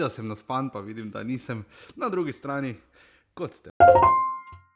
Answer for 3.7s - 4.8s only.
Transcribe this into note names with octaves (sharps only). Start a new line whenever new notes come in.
F5
C5
A#5
C6